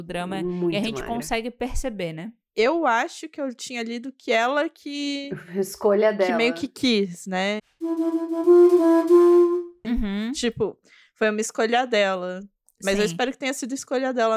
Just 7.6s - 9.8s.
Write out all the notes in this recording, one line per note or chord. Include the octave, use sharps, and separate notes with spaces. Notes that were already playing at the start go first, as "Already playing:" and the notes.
E4
E4
E4
E4
F4
F4
E4
F4